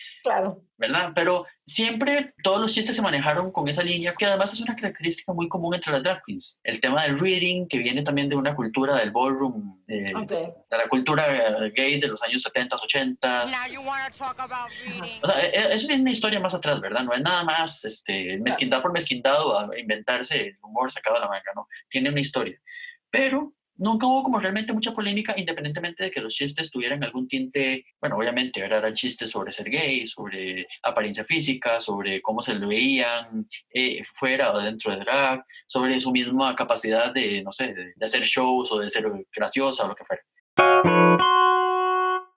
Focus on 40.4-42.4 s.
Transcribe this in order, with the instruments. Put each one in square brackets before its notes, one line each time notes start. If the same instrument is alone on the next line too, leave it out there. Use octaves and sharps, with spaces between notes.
[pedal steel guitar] F#4 C#5 D#5 F5 G#5
F3 D#4 A4 B4 C#5
F#4 C6